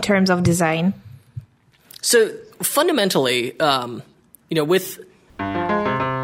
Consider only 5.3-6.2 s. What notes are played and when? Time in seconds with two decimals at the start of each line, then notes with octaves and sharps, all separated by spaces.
5.39 G2
5.55 F3
5.69 G#3
5.86 C3
6.00 C3